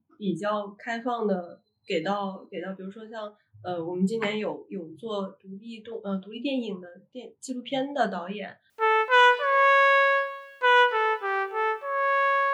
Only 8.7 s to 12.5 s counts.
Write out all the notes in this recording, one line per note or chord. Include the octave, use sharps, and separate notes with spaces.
A4
B4
C#5
B4
A4
G4
A4
C#5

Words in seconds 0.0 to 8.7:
比较开放的，给到给到，比如说像呃，我们今年有有做独立动呃独立电影的电纪录片的导演。